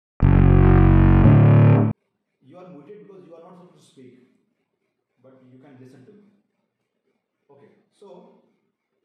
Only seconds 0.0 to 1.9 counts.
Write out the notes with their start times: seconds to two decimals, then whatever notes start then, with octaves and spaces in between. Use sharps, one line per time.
0.22 F#1
1.24 A2 D3